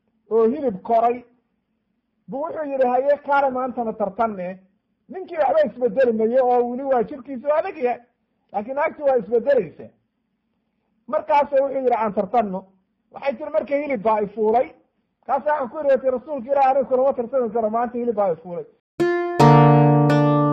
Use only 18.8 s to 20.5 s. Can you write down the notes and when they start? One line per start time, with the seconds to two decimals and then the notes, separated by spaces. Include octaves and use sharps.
19.00 F4
19.40 D3 A#3
20.10 D4